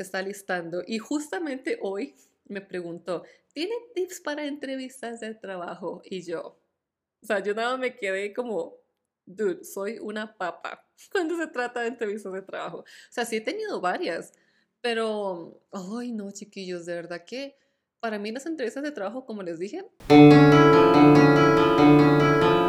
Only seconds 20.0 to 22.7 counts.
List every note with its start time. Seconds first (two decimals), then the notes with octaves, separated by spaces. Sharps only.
20.10 D3
20.31 C#4
20.52 E4
20.73 F3
20.94 D3
21.15 C#4
21.36 E4
21.57 F3
21.78 D3
21.99 C#4
22.20 E4
22.41 F3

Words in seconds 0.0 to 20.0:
está listando. Y justamente hoy me preguntó, ¿tiene tips para entrevistas de trabajo? Y yo, o sea, yo nada me quedé como, dude, soy una papa cuando se trata de entrevistas de trabajo. O sea, sí he tenido varias, pero, ay no, chiquillos, de verdad que para mí las entrevistas de trabajo, como les dije,